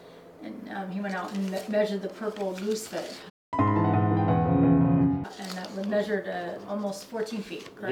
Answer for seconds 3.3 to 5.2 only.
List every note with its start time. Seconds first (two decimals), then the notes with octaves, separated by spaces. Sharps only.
3.53 B5
3.59 G#2 C6
3.67 B5
3.76 E3 A5
3.84 F#5
3.93 G#2
4.11 E3
4.17 G5
4.28 E2 F#5
4.45 C#3 F3
4.63 E2
4.80 C#3 F3
4.98 F#2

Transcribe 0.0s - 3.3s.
and, and um, he went out and me- measured the purple goosefoot,